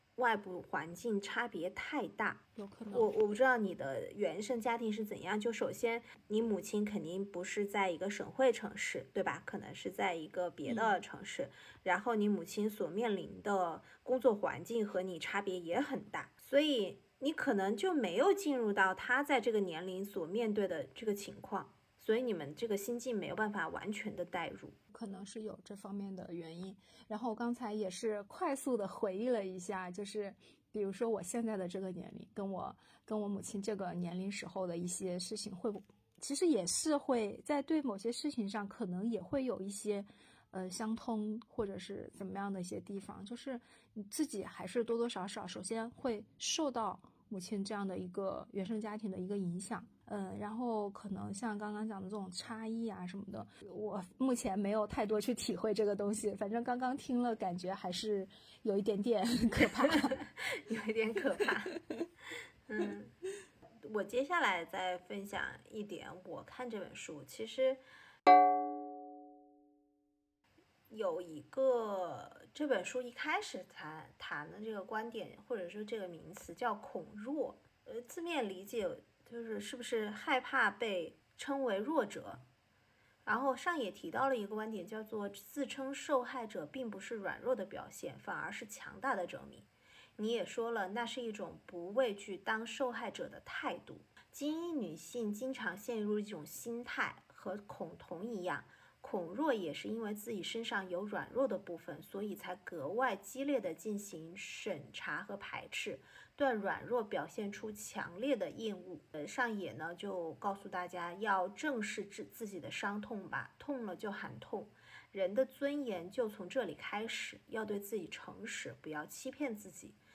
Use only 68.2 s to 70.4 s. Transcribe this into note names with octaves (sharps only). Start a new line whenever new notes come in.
D4 G#4 C#5 F#5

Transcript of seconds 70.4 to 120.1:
有一个这本书一开始谈谈的这个观点，或者说这个名词叫“恐弱”，呃，字面理解就是是不是害怕被。称为弱者，然后上也提到了一个观点，叫做自称受害者并不是软弱的表现，反而是强大的证明。你也说了，那是一种不畏惧当受害者的态度。精英女性经常陷入一种心态，和恐同一样。恐弱也是因为自己身上有软弱的部分，所以才格外激烈的进行审查和排斥，对软弱表现出强烈的厌恶。呃，上野呢就告诉大家要正视自自己的伤痛吧，痛了就喊痛。人的尊严就从这里开始，要对自己诚实，不要欺骗自己。